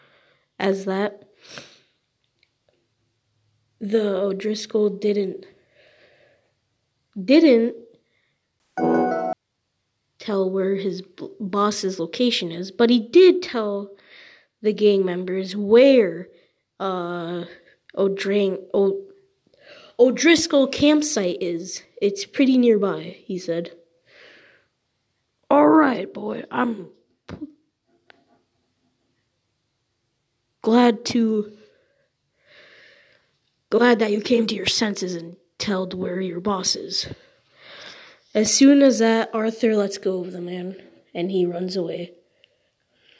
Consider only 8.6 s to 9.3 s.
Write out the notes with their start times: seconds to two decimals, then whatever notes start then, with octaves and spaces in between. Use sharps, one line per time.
8.77 E2 D#3 F#3 B3 E4 F#5
8.94 F#5
9.11 E5